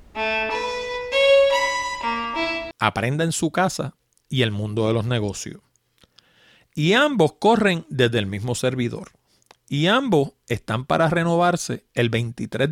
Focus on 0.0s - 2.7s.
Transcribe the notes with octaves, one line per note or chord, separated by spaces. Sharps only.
A3
B4
C#5
B5
A#3
E4